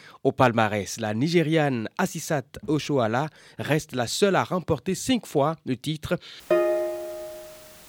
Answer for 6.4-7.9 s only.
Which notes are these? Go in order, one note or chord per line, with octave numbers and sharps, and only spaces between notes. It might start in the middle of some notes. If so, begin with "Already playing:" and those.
F4 G#4 D#5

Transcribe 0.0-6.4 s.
au palmarès. La Nigériane Assisat Oshoala reste la seule à remporter cinq fois le titre,